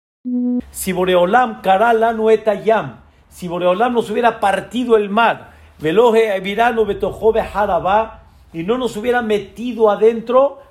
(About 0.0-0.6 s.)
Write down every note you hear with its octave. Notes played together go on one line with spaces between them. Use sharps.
B3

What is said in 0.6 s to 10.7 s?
si Boreolam karala yam, si Boreolam nos hubiera partido el mar, veloje virano betojobe harabá, y no nos hubiera metido adentro,